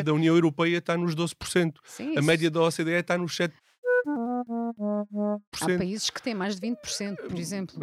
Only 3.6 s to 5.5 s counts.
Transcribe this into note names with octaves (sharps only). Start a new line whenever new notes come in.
B4
D4
A#3
B3
A#3
G#3
G#3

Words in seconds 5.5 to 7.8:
Há países que têm mais de 20%, por exemplo.